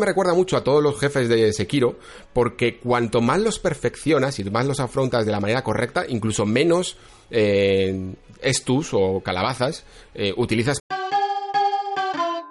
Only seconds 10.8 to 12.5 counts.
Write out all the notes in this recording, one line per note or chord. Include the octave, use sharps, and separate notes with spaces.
F#4
G4
G4
F#4
D4
E4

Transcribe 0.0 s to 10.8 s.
recuerda mucho a todos los jefes de Sekiro, porque cuanto más los perfeccionas y más los afrontas de la manera correcta, incluso menos eh, estus o calabazas eh, utilizas